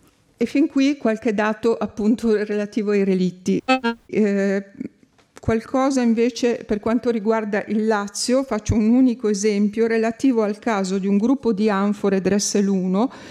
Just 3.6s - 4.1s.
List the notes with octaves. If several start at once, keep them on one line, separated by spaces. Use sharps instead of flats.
C4
A#3